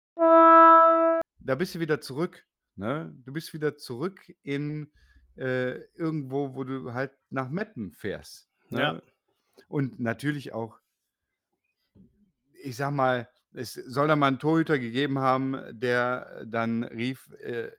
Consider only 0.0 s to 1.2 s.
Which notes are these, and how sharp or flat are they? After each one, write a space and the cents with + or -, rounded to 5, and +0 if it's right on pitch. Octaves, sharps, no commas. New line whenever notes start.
E4 -5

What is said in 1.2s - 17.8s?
da bist du wieder zurück. Ne? Du bist wieder zurück in äh, irgendwo, wo du halt nach Meppen fährst. Ne? Ja. Und natürlich auch, ich sag mal, es soll da mal einen Torhüter gegeben haben, der dann rief, äh,